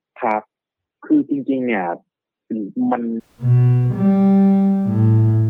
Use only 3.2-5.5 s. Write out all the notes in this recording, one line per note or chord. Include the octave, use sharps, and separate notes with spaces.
B2
G3
A2